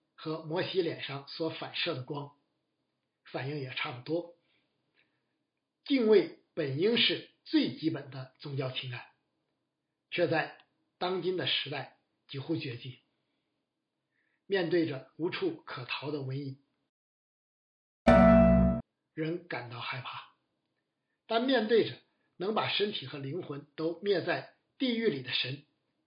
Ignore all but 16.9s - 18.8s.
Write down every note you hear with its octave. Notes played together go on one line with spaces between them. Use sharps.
C2 F#3 A#3 D5 E5 F#5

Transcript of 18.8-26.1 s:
人感到害怕；但面对着能把身体和灵魂都灭在地狱里的神，